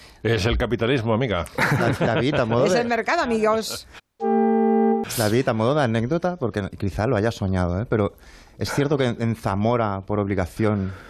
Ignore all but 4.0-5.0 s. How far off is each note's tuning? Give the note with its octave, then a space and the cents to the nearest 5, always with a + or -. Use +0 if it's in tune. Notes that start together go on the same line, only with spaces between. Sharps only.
A3 +35 G4 +25